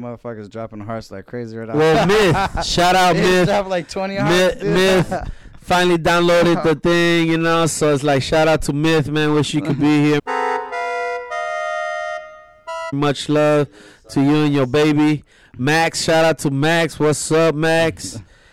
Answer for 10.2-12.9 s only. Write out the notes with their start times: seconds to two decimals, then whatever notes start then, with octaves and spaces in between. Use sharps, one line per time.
10.27 C4 G#4 A4 B4 F#5 A#5
10.72 B4 F5
11.31 D#5 F5
12.68 E5 B5 F6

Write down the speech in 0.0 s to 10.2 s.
That motherfucker's dropping hearts like crazy right now. Well, Myth, shout out Myth. dropped like 20 hearts. Myth finally downloaded the thing, you know. So it's like shout out to Myth, man. Wish you could be here.